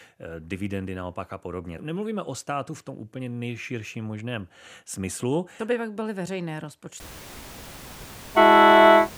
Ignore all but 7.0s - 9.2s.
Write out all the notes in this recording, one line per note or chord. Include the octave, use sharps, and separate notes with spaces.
G#3 E4 F#4 E5 A5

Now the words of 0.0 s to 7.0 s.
dividendy naopak a podobně. Nemluvíme o státu v tom úplně nejširším možném smyslu. To by pak byly veřejné rozpočty.